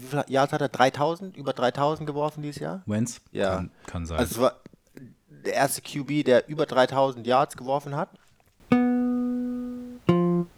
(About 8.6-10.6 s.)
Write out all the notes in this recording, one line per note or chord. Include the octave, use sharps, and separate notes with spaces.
B3
F3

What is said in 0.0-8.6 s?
wie viel Yards hat er? 3000? Über 3000 geworfen dieses Jahr? Wentz? Ja. Kann, kann sein. Also es war der erste QB, der über 3000 Yards geworfen hat,